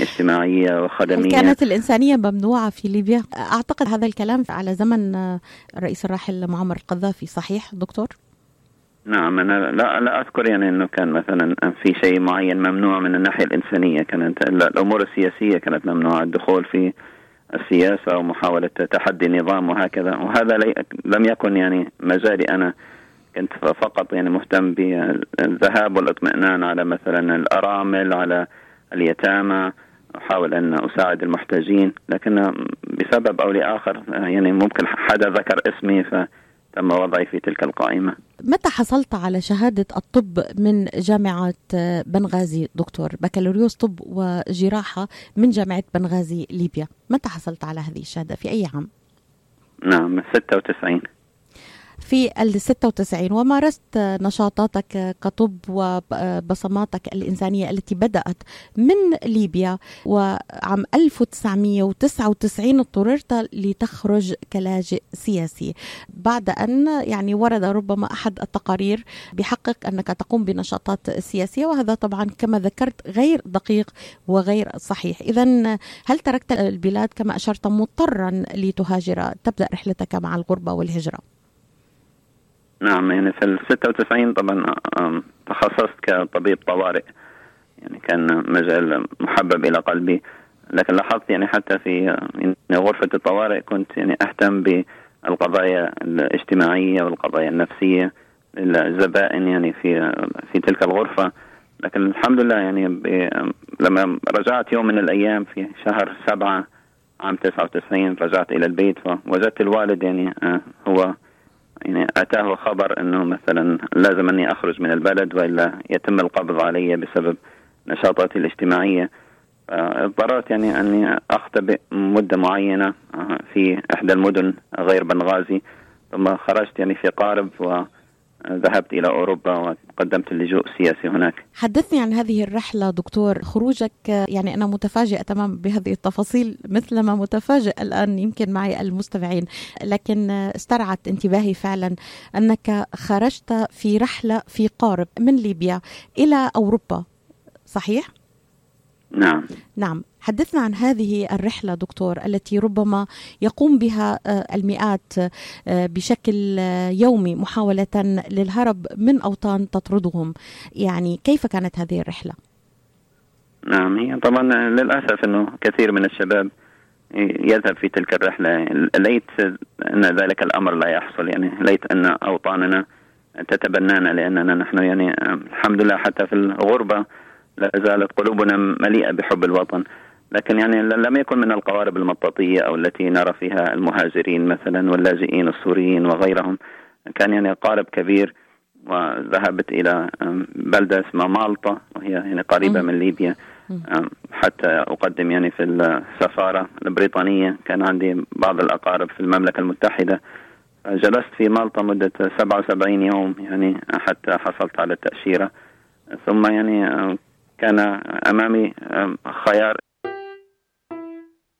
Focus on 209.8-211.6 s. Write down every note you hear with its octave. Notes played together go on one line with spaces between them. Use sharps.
G4
E4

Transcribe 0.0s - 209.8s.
اجتماعية وخدمية كانت الإنسانية ممنوعة في ليبيا؟ أعتقد هذا الكلام على زمن الرئيس الراحل معمر القذافي صحيح دكتور؟ نعم أنا لا لا أذكر يعني إنه كان مثلا في شيء معين ممنوع من الناحية الإنسانية. كانت الأمور السياسية كانت ممنوعة الدخول في السياسة ومحاوله تحدي النظام وهكذا. وهذا لم يكن يعني مجالي أنا. كنت فقط يعني مهتم بالذهاب والإطمئنان على مثلا الأرامل على اليتامى. أحاول أن أساعد المحتاجين لكن بسبب أو لآخر يعني ممكن حدا ذكر اسمي ف تم وضعي في تلك القائمة. متى حصلت على شهادة الطب من جامعة بنغازي؟ دكتور بكالوريوس طب وجراحة من جامعة بنغازي ليبيا. متى حصلت على هذه الشهادة في أي عام؟ نعم 96 في ال 96 ومارست نشاطاتك كطب وبصماتك الإنسانية التي بدأت من ليبيا وعام 1999 اضطررت لتخرج كلاجئ سياسي. بعد أن يعني ورد ربما أحد التقارير بحقك أنك تقوم بنشاطات سياسية وهذا طبعا كما ذكرت غير دقيق وغير صحيح. إذا هل تركت البلاد كما أشرت مضطرا لتهاجر؟ تبدأ رحلتك مع الغربة والهجرة. نعم يعني في ال 96 طبعا تخصصت كطبيب طوارئ. يعني كان مجال محبب إلى قلبي. لكن لاحظت يعني حتى في يعني غرفة الطوارئ كنت يعني أهتم بالقضايا الاجتماعية والقضايا النفسية للزبائن يعني في في تلك الغرفة. لكن الحمد لله يعني لما رجعت يوم من الأيام في شهر سبعة عام 99 رجعت إلى البيت فوجدت الوالد يعني آه، هو يعني أتاه خبر أنه مثلا لازم أني أخرج من البلد وإلا يتم القبض علي بسبب نشاطاتي الاجتماعية. اضطررت يعني أني أختبئ مدة معينة آه، في إحدى المدن غير بنغازي ثم خرجت يعني في قارب و ذهبت إلى أوروبا وقدمت اللجوء السياسي هناك. حدثني عن هذه الرحلة دكتور خروجك يعني أنا متفاجئة تماما بهذه التفاصيل مثلما متفاجئ الآن يمكن معي المستمعين لكن استرعت انتباهي فعلا أنك خرجت في رحلة في قارب من ليبيا إلى أوروبا صحيح؟ نعم. نعم. حدثنا عن هذه الرحلة دكتور التي ربما يقوم بها آه، المئات آه، بشكل آه، يومي محاولة للهرب من أوطان تطردهم. يعني كيف كانت هذه الرحلة؟ نعم هي طبعا للأسف أنه كثير من الشباب يذهب في تلك الرحلة. ليت أن ذلك الأمر لا يحصل. يعني ليت أن أوطاننا تتبنانا لأننا نحن يعني الحمد لله حتى في الغربة لا زالت قلوبنا مليئة بحب الوطن. لكن يعني لم يكن من القوارب المطاطية أو التي نرى فيها المهاجرين مثلا واللاجئين السوريين وغيرهم. كان يعني قارب كبير وذهبت إلى بلدة اسمها مالطا وهي يعني قريبة من ليبيا. حتى أقدم يعني في السفارة البريطانية. كان عندي بعض الأقارب في المملكة المتحدة. جلست في مالطا مدة 77 يوم يعني حتى حصلت على التأشيرة ثم يعني كان أمامي خيار